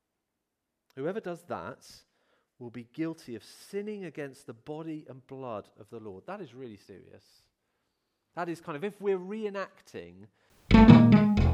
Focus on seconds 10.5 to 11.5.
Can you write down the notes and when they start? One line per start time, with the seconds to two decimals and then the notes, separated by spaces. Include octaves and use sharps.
10.71 G1 A3
10.88 A#2 D#3 G#3 A#3
11.12 G#3
11.37 E1